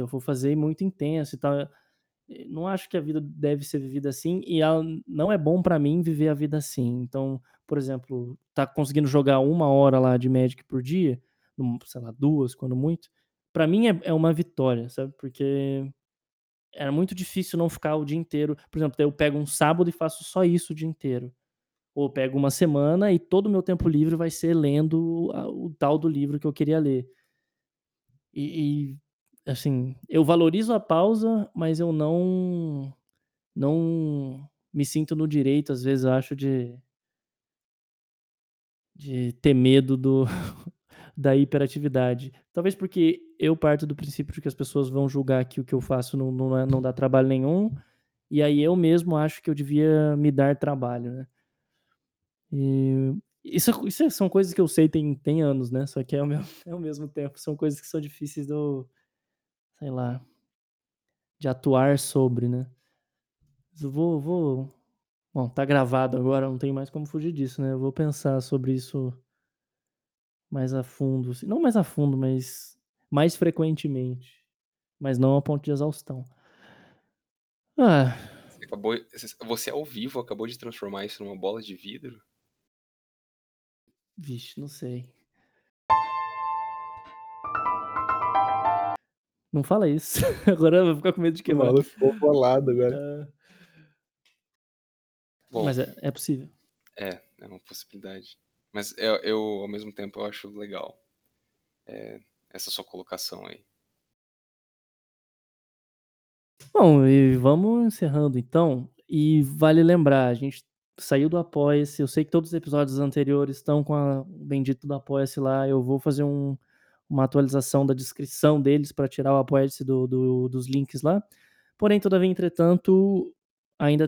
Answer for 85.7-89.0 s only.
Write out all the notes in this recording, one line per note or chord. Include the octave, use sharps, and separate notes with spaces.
A5 C6
D6
E6
B5 D6
C6 E6
C6 E6
B5 D6
G5 B5
G5 B5
F5 A5